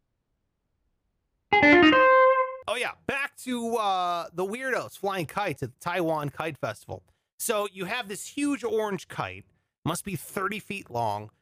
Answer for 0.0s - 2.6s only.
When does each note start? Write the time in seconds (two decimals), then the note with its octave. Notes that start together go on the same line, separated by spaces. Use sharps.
1.53 G#4
1.63 D4
1.73 F4
1.82 D#4
1.92 C5